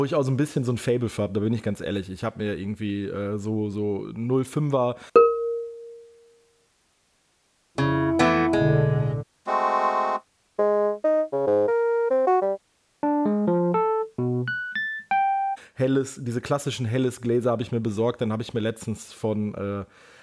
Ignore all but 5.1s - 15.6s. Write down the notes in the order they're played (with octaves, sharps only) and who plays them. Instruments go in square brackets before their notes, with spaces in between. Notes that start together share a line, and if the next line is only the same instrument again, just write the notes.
[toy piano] A#4
[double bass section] F2 [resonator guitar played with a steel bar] C#3 [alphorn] E4
[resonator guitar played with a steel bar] E3 A3 B3
[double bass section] B1 A2 D3 [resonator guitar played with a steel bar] G#3
[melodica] G#3 A3 C4 F#4
[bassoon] G#3
D#4
C#3
G#2
A#4
C4
F#4
G3
[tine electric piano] D4
G#3
F3
A4
B2
F#6
A6
G5